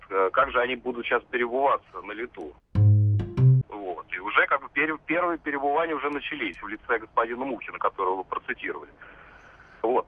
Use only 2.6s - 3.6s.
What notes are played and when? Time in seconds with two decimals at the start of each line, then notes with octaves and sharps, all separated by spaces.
2.75 G#2
3.19 F4
3.37 C3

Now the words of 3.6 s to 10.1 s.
Вот. И уже как бы пер, первые перебывания уже начались в лице господина Мухина, которого вы процитировали. Вот.